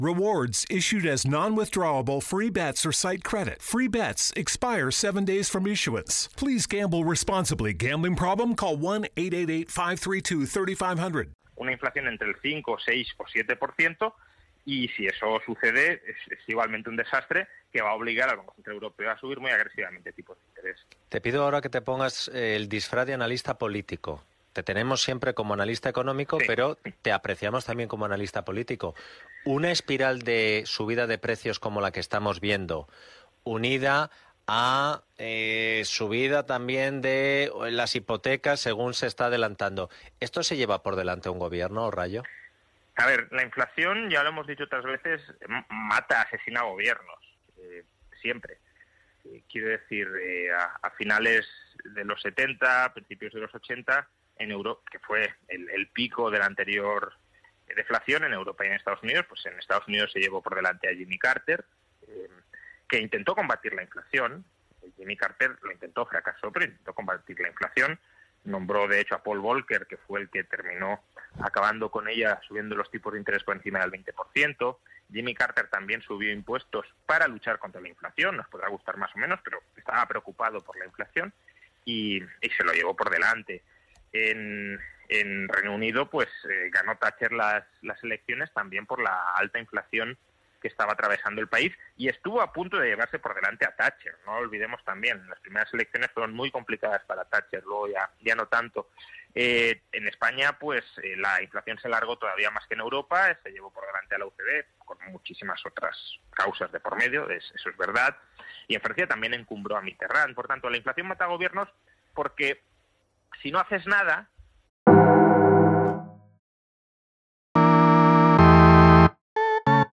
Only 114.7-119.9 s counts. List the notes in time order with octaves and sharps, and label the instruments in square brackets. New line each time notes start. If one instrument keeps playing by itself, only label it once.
[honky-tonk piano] G#2 E3 G3
[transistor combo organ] E3 A#3 D4
E2 E3 A3 G4 D#5 C6
A4
C#3 A3 A5